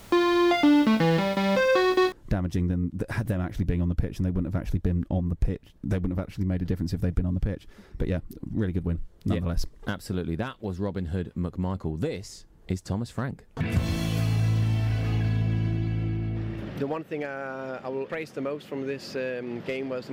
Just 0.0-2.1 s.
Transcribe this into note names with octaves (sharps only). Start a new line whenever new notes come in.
F4
F5
D4
A3
E3
G3
G3
C5
F#4
F#4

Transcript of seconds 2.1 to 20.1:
damaging than th- had them actually being on the pitch, and they wouldn't have actually been on the pitch. They wouldn't have actually made a difference if they'd been on the pitch. But yeah, really good win Yeah. nonetheless. Absolutely. That was Robin Hood McMichael. This is Thomas Frank. The one thing uh, I will praise the most from this um, game was the